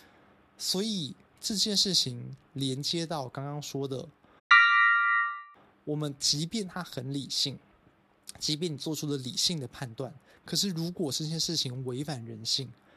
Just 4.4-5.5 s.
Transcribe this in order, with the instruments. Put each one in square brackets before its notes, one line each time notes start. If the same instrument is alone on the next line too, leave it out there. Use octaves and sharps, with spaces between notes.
[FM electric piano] D6 F6 A#6 B6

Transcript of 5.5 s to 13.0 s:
我们即便他很理性，即便你做出了理性的判断，可是如果这件事情违反人性，